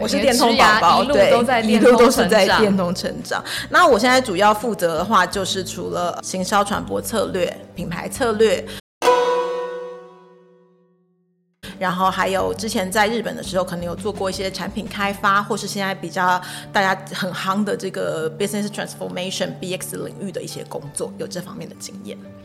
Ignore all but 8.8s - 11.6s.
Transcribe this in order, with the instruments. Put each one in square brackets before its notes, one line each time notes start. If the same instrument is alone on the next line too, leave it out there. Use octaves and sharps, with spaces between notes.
[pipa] F3 F#3 F#4 B4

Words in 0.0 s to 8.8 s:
我是电通宝宝，对，一路都是在电通成长。那我现在主要负责的话，就是除了行销传播策略、品牌策略，